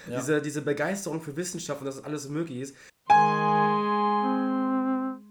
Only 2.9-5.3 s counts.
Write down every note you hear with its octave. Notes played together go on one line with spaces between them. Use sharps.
D#3 G#3 G#5 C6
C4